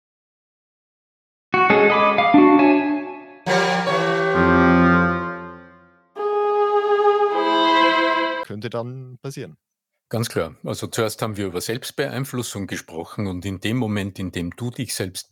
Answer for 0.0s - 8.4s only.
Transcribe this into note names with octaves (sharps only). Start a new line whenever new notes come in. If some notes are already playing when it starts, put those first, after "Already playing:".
F#4
G#3 C#4 G#4 A4
D#5 B5 D6
F5
D4 F#4
C#5 E5 G#5 A5
F3 G3 A#4
E3 G4 C#5
F2 F3
G#4
E4 C5